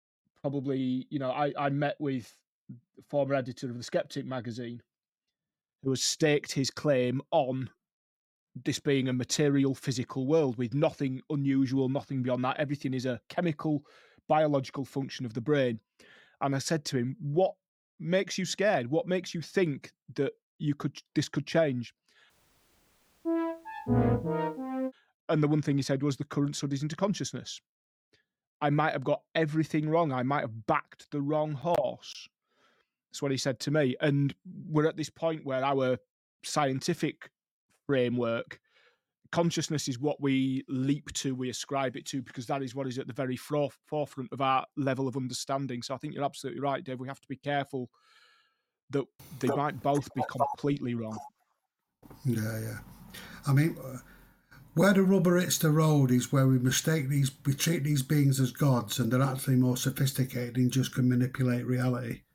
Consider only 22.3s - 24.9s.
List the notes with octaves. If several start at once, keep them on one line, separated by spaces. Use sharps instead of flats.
E4
G#5 A5
B1 F#2 A#2 G#3 A#3 B3
E3 D#4 A#4
C4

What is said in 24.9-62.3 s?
And the one thing he said was the current studies into consciousness. I might have got everything wrong. I might have backed the wrong horse. That's what he said to me. And we're at this point where our scientific framework consciousness is what we leap to, we ascribe it to, because that is what is at the very forefront of our level of understanding. So I think you're absolutely right, Dave. We have to be careful that they might both be completely wrong. Yeah, yeah. I mean, where the rubber hits the road is where we mistake these, we treat these beings as gods, and they're actually more sophisticated and just can manipulate reality.